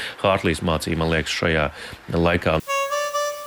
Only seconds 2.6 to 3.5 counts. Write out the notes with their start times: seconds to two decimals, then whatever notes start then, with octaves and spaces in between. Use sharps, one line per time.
2.69 C#5
2.91 D5
3.13 D5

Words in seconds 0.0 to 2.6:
Hārtlīs mācīja, man liekas, šajā laikā.